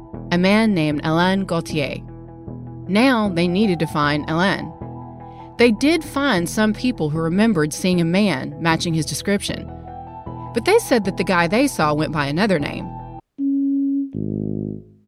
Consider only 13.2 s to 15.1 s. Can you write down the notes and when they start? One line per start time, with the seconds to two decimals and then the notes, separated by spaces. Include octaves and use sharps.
13.40 C#4
14.14 G#1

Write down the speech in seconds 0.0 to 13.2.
a man named Alain Gauthier. Now they needed to find Alain. They did find some people who remembered seeing a man matching his description, but they said that the guy they saw went by another name,